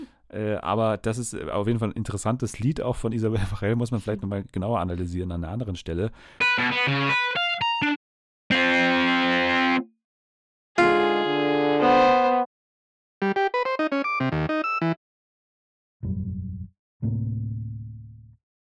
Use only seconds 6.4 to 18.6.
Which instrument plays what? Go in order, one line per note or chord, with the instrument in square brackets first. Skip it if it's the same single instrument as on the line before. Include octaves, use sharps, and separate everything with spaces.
[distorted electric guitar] B4
B2
B3
C#3
B4
F5
A#5
D4
C4 F4
[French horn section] G#2 D3 G#3 [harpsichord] F4 [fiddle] G#4
[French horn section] D3
[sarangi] B3 [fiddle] C5
[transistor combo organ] G3
G4
B4
C5
D#4
C#4
D6
C3
D#2
D#4
E6
E3
[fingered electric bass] E1 A1 F#2 G3
D1 A2 C3 A#3